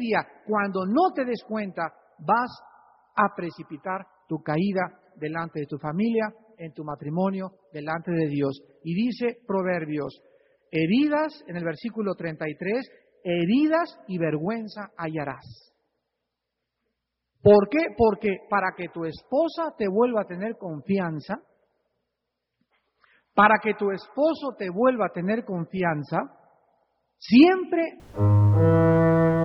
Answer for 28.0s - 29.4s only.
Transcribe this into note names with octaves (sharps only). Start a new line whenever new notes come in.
G#2
E3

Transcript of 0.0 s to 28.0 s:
día, cuando no te des cuenta, vas a precipitar tu caída delante de tu familia, en tu matrimonio, delante de Dios. Y dice Proverbios, heridas, en el versículo 33, heridas y vergüenza hallarás. ¿Por qué? Porque para que tu esposa te vuelva a tener confianza, para que tu esposo te vuelva a tener confianza, siempre